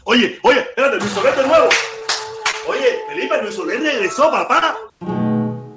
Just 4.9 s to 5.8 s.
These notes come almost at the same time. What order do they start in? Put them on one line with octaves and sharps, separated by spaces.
F3 D#3 G#3 B2 A3